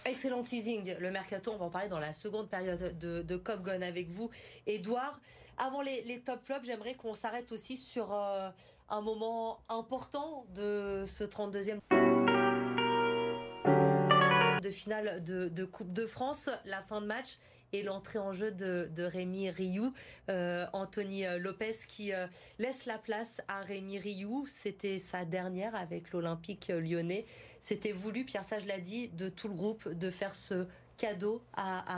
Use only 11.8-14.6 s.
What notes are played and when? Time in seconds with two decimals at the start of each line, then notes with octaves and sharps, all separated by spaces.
11.91 B2 G3 C#4 E4 F#4
12.28 A#4
12.34 G4
12.78 A#4
13.65 D3 F#3 C#4 G4
14.11 D5
14.21 C#5
14.31 B4
14.41 A#4